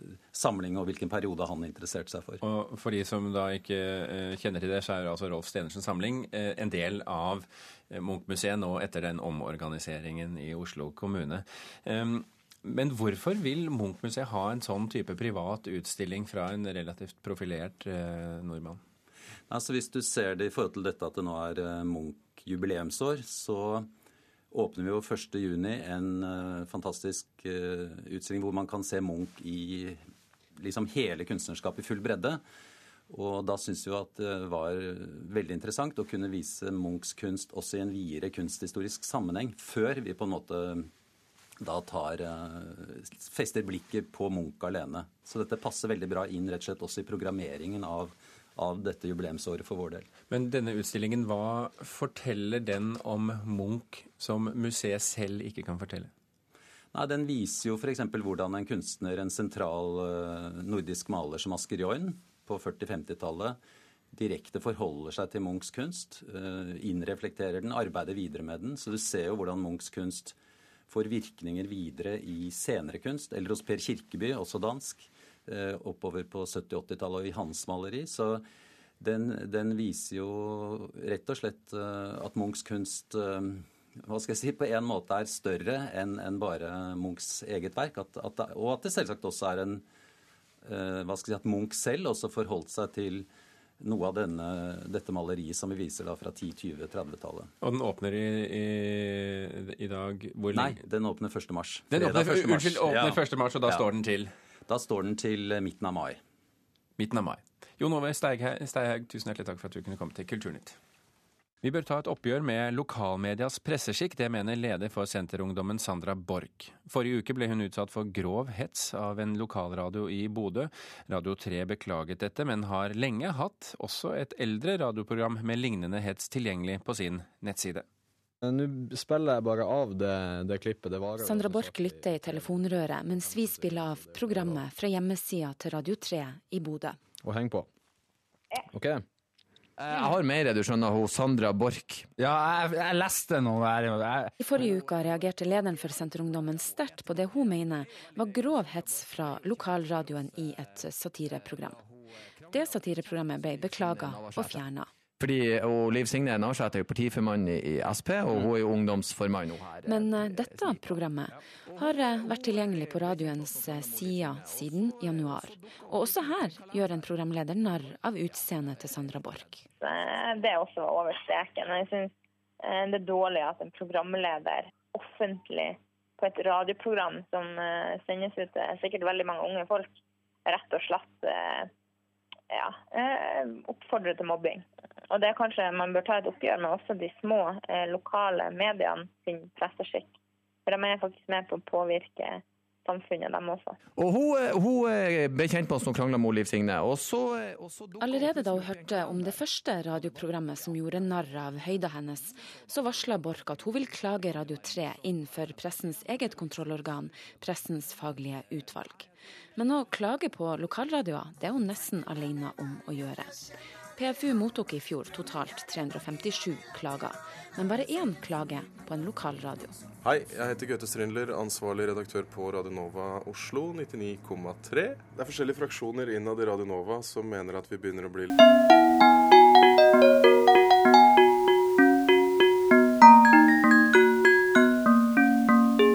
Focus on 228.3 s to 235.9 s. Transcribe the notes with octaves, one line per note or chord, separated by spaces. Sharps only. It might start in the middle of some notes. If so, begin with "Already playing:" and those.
Already playing: C#4
B3 E5
E4 F#5
B3 G#5
F#4 G#5
F#5
F#4
D#5
B3
C#5
F#4 A#4
F#5
F#4
F#5
B3
G#5
F#4
F#4
C#4
F#4
F#4
B3
A#3 A#5
G#6
D#4
A#6
A#3
G#6
F#4 F#6
F#4 G#6
B3 F#6
A#3
C#4
A#3
G#4